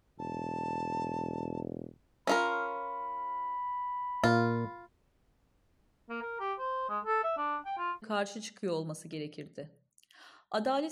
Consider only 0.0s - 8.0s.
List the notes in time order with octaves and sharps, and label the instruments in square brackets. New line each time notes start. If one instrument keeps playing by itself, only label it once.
[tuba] E1 [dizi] A5
[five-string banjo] C#4 F4 A#4 [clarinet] B5
[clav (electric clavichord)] A#2 A#3 [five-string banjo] F4
[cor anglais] A#3
A#4
G4
C5
G#3
A4
E5
D4
G5
F4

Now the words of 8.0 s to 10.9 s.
karşı çıkıyor olması gerekirdi. Adalet